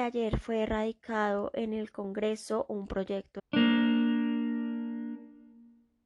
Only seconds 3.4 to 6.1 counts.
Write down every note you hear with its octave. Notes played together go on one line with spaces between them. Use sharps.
A#3 D4